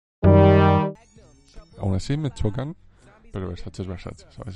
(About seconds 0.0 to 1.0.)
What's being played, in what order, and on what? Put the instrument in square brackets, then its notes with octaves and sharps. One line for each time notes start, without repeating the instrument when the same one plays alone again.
[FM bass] F#2 [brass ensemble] D#3 G3